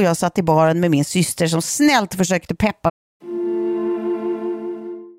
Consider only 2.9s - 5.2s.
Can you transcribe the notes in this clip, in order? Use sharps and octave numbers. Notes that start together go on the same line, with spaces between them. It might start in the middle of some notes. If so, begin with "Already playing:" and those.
A3 F4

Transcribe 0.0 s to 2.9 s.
jag satt i baren med min syster som snällt försökte peppa